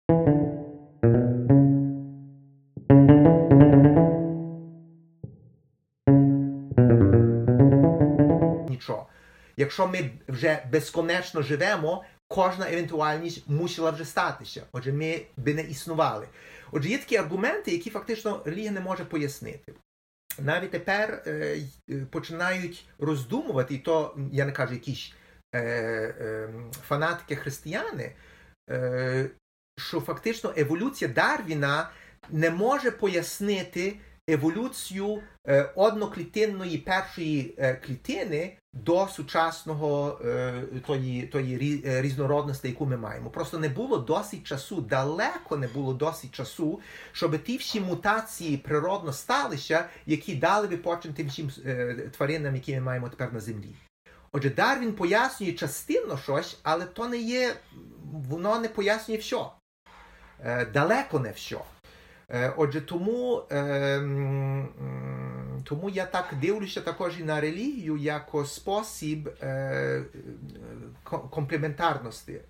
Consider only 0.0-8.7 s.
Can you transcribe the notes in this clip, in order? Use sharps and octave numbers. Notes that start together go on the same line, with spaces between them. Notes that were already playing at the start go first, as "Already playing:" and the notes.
E3
D3
A#2
B2
C#3
C#3
D3
E3
C#3
D3
C#3
D3
E3
C#3
B2
A#2
G2
A#2
B2
C#3
C#3
E3
D3
D3
E3
E3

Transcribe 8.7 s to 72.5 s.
нічого. Якщо ми вже безконечно живемо, кожна евентуальність мусила вже статися. Отже, ми би не існували. Отже, є такі аргументи, які фактично релігія не може пояснити. Навіть тепер е, починають роздумувати, і то я не кажу якісь фанатики християни, е, що фактично еволюція Дарвіна не може пояснити еволюцію одноклітинної першої клітини до сучасного тої тої різнородності, яку ми маємо. Просто не було досить часу, далеко не було досить часу, щоб ті всі мутації природно сталися, які дали би почин тим всім тваринам, які ми маємо тепер на землі. Отже, Дарвін пояснює частинно щось, але то не є, воно не пояснює все. Е, далеко не все. Е, отже, тому е, тому я так дивлюся також і на релігію як спосіб е, комплементарності.